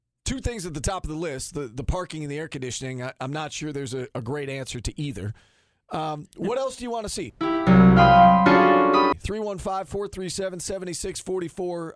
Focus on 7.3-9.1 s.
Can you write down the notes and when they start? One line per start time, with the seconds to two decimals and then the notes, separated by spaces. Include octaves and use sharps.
7.41 E4 G4
7.67 C2 F#3
7.96 F5 G5 B5 C6 D#6
8.46 C#4 D4 F4 F#4 G#4 A4
8.93 G4 B5 D#6